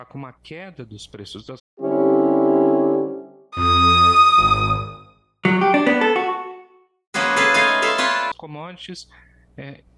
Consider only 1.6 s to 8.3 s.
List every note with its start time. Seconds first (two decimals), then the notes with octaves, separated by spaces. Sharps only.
1.80 D3 G3 C4 C#4 E4 G4
3.57 F2 D#6
4.38 G#1
5.45 F#3
5.61 G4
5.74 D4
5.86 B3
6.01 A4
6.16 F#4
7.14 F3 A#3 C#4 F#4 G#4 B4
7.36 G#4 A4 B4 F5 A5
7.54 A3 D#4 F4 C#5 F5 G#5
7.82 A4 E5 F5 C6
7.98 F4 B4 C#5 D5 A5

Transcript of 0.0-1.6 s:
com uma queda dos preços das